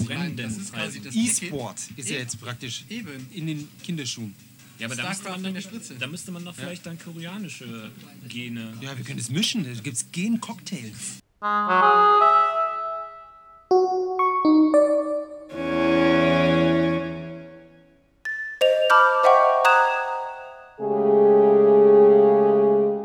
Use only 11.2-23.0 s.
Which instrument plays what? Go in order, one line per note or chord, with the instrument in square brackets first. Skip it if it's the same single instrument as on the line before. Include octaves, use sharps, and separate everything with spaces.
[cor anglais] G#3
F#3
G#4
E5
[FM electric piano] F#4
C#6
D#4
D5
[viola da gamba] E2 E3 C#4
[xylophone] A6
C5 D#5 F7
A5 B5 D6 F6 G6
C5 D#5 E5 F#5 G5 C#6
A#5 D#6 F#6 G#6 E7
[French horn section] C#3 G#3 A3 G4 G#4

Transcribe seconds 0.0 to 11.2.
Ich Horrenden meine, das ist quasi das E-Sport ist ja jetzt praktisch Eben. in den Kinderschuhen. Ja, aber da müsste, man in dann, der Spritze. da müsste man noch vielleicht dann koreanische Gene. Ja, wir können es mischen. Da gibt es Gen-Cocktails.